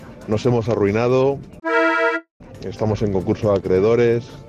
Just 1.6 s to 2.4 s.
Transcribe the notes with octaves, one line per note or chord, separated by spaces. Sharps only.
E4 A#4 E5